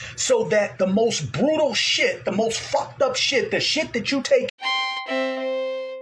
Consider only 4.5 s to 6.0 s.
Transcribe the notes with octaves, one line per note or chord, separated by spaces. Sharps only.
G5 C6
C4 E5
C5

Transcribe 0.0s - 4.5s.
so that the most brutal shit, the most fucked up shit, the shit that you take